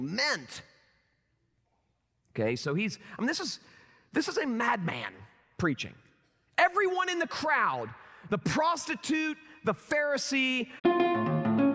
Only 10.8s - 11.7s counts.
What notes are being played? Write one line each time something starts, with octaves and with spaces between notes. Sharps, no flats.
F4
F4
A2
D#2
A2
C#4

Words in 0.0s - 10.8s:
meant. Okay, so he's, I mean, this is, this is a madman preaching. Everyone in the crowd the prostitute, the Pharisee,